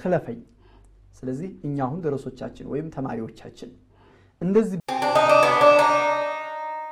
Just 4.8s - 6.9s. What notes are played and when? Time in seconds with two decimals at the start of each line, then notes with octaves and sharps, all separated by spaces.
4.89 C4
5.02 D4
5.15 D#4
5.29 D4
5.43 B3
5.61 D4
5.79 D#4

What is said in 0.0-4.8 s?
ክለፈኝ ስለዚህ እኛ አሁን ደረሶቻችን ወይም ተማሪዎቻችን እንደዚህ